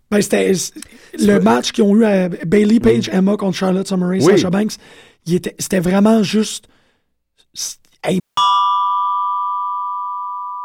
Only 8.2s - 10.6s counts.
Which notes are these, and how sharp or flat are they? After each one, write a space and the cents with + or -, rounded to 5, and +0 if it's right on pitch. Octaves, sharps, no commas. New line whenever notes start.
B5 +0 D6 +5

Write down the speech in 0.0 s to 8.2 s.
Ben, c'était le match qu'ils ont eu à Bailey Page, Emma contre Charlotte Summer Oui. Sasha Banks. C'était vraiment juste. Hey